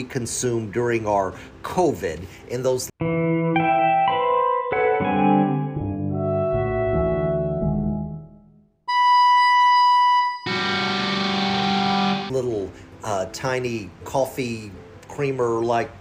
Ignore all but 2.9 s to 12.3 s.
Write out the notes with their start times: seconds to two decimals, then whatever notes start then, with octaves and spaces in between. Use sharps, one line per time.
3.01 E3
3.56 E5 G5
4.08 B4 C5 B5
4.72 A4 B4 C#5 F#5
5.00 D3 G3 B3 C4 G#5
5.76 G2 D3
6.10 F#4 E5
6.53 A#1 A2
6.93 D2 E3
7.61 D#1 D#3 G#3
8.88 B5
10.47 G3 F#4